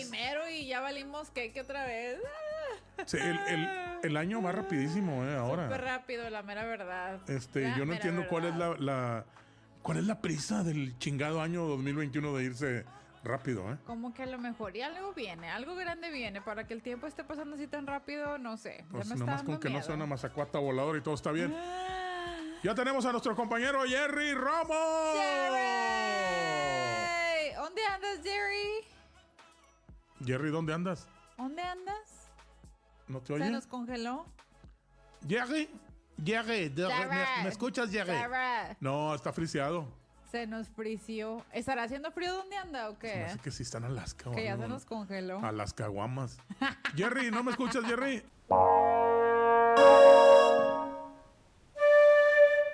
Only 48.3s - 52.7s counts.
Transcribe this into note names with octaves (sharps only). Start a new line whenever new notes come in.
F#2 A#3
C#4 D#4 C#5
D5